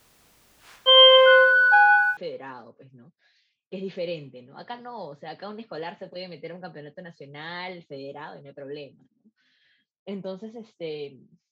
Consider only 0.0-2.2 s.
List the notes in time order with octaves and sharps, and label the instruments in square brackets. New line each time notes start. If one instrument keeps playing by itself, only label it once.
[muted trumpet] C5 [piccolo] G7
[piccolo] F#6
[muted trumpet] G#5